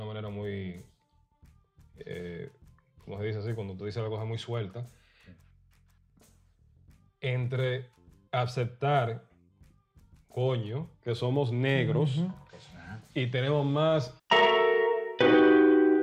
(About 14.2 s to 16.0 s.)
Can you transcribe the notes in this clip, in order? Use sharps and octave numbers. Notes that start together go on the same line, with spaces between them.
F#4 A4 A#4 E5 A#5
D#4 F#4 G4 B4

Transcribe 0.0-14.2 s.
una manera muy, eh, como se dice así, cuando tú dices la cosa muy suelta, entre aceptar, coño, que somos negros y tenemos más